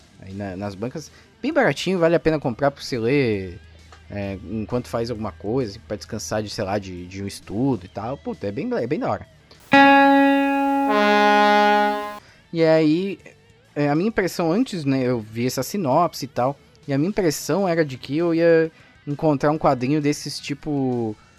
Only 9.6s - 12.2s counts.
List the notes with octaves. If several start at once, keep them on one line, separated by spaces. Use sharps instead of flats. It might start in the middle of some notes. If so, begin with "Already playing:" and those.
C#4
G#3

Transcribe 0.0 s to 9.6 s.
Aí na, nas bancas, bem baratinho, vale a pena comprar pra você ler é, enquanto faz alguma coisa, para descansar de, sei lá, de, de um estudo e tal. Puta, é bem, é bem da hora.